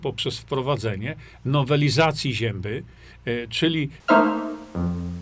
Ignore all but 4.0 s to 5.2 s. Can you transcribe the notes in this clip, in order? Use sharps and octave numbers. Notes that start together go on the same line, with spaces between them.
A3 A#3 D#4 C5 E5 F6
F2